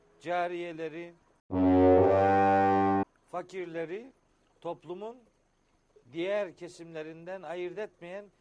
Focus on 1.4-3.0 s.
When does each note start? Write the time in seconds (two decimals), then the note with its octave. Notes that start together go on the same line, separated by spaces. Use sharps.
1.52 F#2
1.96 G2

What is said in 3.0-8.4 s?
fakirleri toplumun diğer kesimlerinden ayırt etmeyen